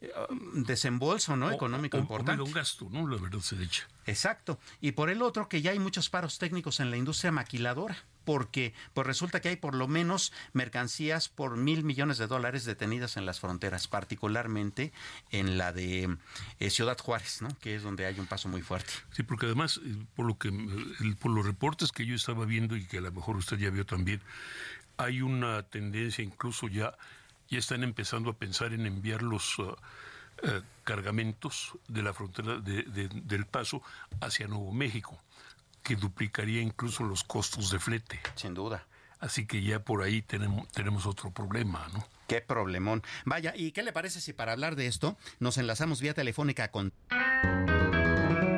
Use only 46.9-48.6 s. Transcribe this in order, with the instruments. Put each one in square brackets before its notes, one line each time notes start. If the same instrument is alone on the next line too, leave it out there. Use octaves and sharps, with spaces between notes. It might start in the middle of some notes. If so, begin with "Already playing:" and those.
[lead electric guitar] B3
C4
[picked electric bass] F#2
[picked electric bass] E2 [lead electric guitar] D#4
[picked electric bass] F#2
[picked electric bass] E2 [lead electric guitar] E4
[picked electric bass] E2
F#2
D#3
E3
F#3